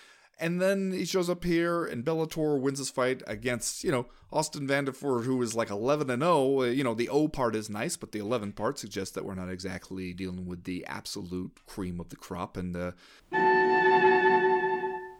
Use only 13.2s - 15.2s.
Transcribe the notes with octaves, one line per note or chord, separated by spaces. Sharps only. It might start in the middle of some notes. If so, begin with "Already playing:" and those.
F#4 A5